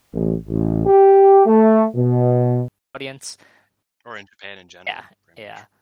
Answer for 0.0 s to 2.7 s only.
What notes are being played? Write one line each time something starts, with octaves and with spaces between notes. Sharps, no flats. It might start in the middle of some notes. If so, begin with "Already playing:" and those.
A1
A1
G4
A3
B2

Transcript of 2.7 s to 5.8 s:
audience. Or in Japan in general. Yeah,